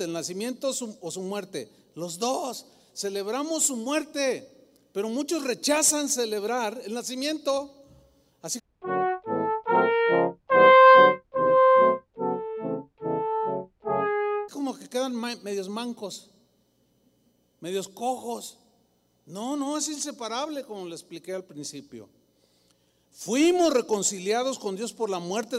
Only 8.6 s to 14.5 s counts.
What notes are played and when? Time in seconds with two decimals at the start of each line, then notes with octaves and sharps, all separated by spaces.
8.84 F#2 D3 F#3 A#3 F#4
9.26 A2 E3 G#3 B3 A4
9.68 A#2 F#3 A3 C4 A#4
10.09 C#3 F3 G#3
10.52 G#2 E3 G3 B3 C5
10.93 G2 D3 F#3 B3
11.35 E2 C3 D#3 C5
11.77 B2 F#3 A3 C4
12.18 C#3 F#3 B3 A4
12.60 C#3 E3 A3 C4
13.01 E2 C#3 E3 G#3 B3 A4
13.43 C#3 F#3 A3
13.85 F#2 C#3 F#3 A3 G#4